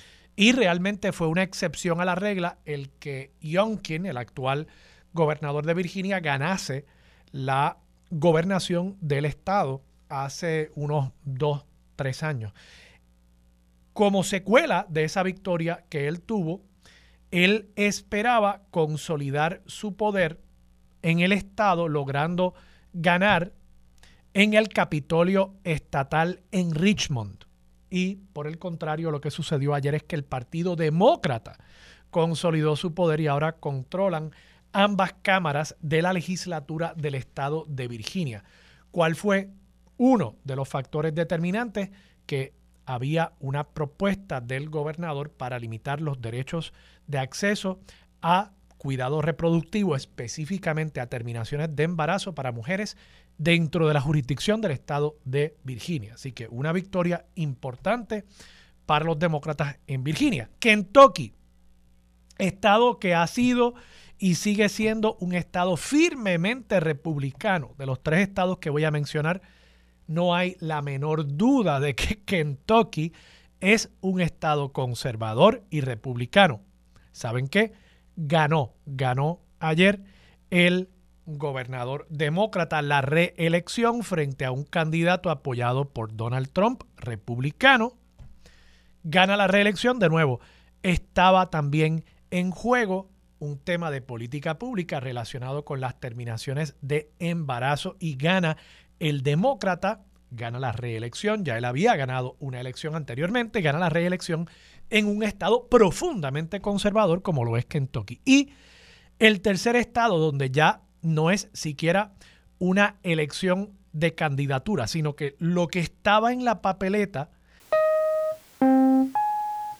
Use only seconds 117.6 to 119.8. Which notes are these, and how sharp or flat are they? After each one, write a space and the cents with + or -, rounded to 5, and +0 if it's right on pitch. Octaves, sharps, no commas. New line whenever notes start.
D#5 +10
C4 +15
G#5 +20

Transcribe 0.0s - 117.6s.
Y realmente fue una excepción a la regla el que Youngkin, el actual gobernador de Virginia, ganase la gobernación del estado hace unos dos, tres años. Como secuela de esa victoria que él tuvo, él esperaba consolidar su poder en el estado, logrando ganar en el Capitolio Estatal en Richmond. Y por el contrario, lo que sucedió ayer es que el Partido Demócrata consolidó su poder y ahora controlan ambas cámaras de la legislatura del estado de Virginia. ¿Cuál fue uno de los factores determinantes? Que había una propuesta del gobernador para limitar los derechos de acceso a cuidado reproductivo, específicamente a terminaciones de embarazo para mujeres dentro de la jurisdicción del estado de Virginia. Así que una victoria importante para los demócratas en Virginia. Kentucky, estado que ha sido y sigue siendo un estado firmemente republicano. De los tres estados que voy a mencionar, no hay la menor duda de que Kentucky es un estado conservador y republicano. ¿Saben qué? Ganó, ganó ayer el gobernador demócrata la reelección frente a un candidato apoyado por Donald Trump, republicano. Gana la reelección de nuevo. Estaba también en juego un tema de política pública relacionado con las terminaciones de embarazo y gana el demócrata, gana la reelección, ya él había ganado una elección anteriormente, gana la reelección en un estado profundamente conservador como lo es Kentucky. Y el tercer estado donde ya no es siquiera una elección de candidatura, sino que lo que estaba en la papeleta